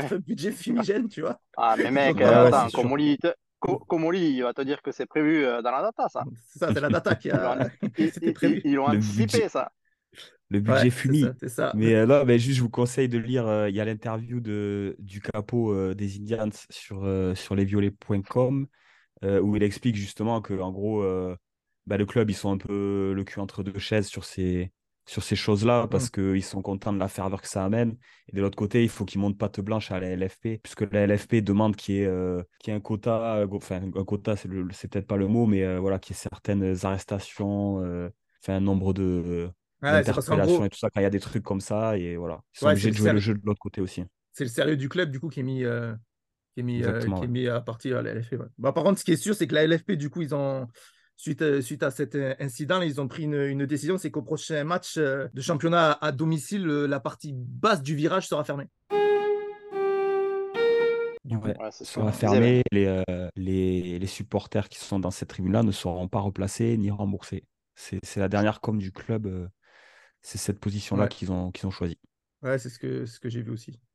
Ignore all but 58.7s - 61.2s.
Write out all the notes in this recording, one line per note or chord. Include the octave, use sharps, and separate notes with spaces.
G#4
G4
A#4